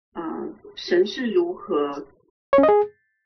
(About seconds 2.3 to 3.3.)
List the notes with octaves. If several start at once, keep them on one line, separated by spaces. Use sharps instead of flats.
C#5
C#4
D#5
G#4